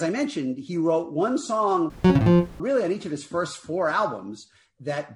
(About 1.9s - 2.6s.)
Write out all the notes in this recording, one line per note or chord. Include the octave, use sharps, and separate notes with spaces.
F#3
C#4
C#3
A2
F3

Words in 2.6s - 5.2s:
really on each of his first four albums that